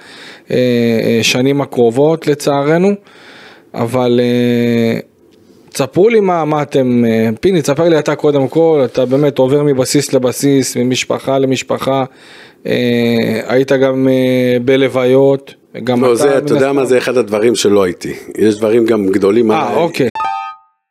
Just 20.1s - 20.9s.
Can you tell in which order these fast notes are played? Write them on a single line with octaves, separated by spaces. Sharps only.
A5 D#6 G5